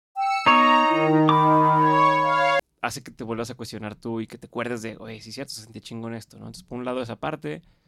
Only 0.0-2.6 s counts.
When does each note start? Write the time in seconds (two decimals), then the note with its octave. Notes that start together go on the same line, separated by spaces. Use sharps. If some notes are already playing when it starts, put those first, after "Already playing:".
0.16 G5 E6 C#7
0.46 B3 D#4 C#5 A#5
0.89 D#3 E4
1.29 B5 D6
1.78 C#5
2.23 C#5 F5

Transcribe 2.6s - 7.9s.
hace que te vuelvas a cuestionar tú y que te acuerdes de, oye, sí, cierto, se sentía chingón esto, ¿no? Entonces, por un lado, esa parte,